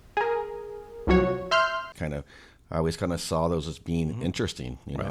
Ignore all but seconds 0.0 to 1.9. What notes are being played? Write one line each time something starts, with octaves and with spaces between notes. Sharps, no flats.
G#4 A#4
C2 C3 F3 F#3 F#4 C#5
E5 C6 F6 G6